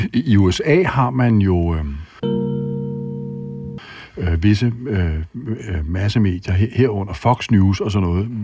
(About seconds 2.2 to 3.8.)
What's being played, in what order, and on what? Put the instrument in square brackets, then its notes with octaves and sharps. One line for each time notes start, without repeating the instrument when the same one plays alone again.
[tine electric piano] C#3 G3 A#3 F4 A#4